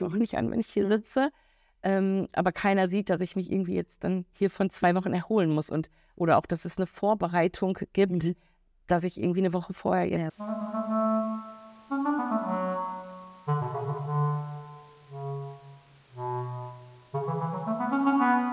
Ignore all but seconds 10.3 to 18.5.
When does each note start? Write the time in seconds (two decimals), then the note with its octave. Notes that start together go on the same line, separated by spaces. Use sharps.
10.39 G#3
10.48 A3
10.61 G#3
10.74 A3
10.87 A3
11.91 C#4
12.05 D4
12.18 B3
12.31 A3
12.44 F#3
13.48 D3
13.61 B2
13.74 C#3
13.87 D3
14.01 D3
15.05 C#3
16.10 B2
17.14 C#3
17.27 E3
17.40 E3
17.53 F#3
17.66 A3
17.79 B3
17.92 C#4
18.06 C#4
18.19 B3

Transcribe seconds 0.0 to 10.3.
auch nicht an, wenn ich hier sitze. Ähm, aber keiner sieht, dass ich mich irgendwie jetzt dann hier von zwei Wochen erholen muss und oder auch, dass es eine Vorbereitung gibt, mhm. dass ich irgendwie eine Woche vorher jetzt ja.